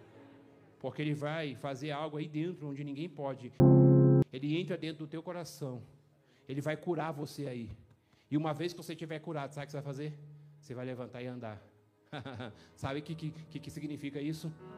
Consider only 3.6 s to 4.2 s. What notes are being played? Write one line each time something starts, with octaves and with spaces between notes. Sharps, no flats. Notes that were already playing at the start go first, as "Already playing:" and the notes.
Already playing: C#3 F3 G#3 C4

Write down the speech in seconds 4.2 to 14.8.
Ele entra dentro do teu coração. Ele vai curar você aí. E uma vez que você estiver curado, sabe o que você vai fazer? Você vai levantar e andar. sabe o que, que, que significa isso?